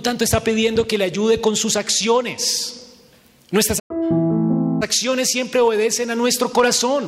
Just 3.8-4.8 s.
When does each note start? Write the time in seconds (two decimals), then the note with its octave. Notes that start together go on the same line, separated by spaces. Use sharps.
3.90 E4
4.10 E3
4.30 A3
4.50 C4